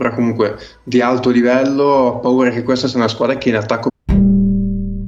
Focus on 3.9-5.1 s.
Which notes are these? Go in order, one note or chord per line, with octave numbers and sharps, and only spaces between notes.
D1 G3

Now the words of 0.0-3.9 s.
però comunque di alto livello, ho paura che questa sia una squadra che in attacco